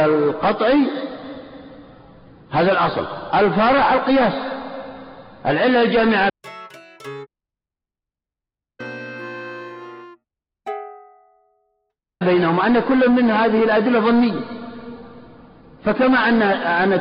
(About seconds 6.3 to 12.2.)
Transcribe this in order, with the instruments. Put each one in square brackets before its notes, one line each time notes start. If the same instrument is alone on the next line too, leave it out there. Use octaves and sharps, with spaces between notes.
[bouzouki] F#3 A3 E5
F#3 E4
C#3 A4
[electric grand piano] B2 A#3 D4 [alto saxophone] C5
[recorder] F4
[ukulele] G#4 E5 F#5 G5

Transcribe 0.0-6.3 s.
القطعي هذا الأصل. الفرع القياس. العلة الجامعة